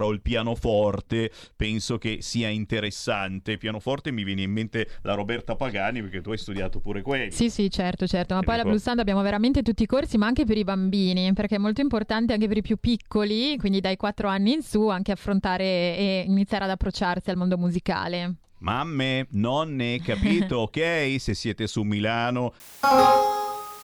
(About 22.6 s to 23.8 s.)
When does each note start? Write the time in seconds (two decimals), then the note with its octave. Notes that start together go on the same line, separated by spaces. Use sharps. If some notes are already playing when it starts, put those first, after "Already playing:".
22.84 C#4
22.91 C4
22.98 G#4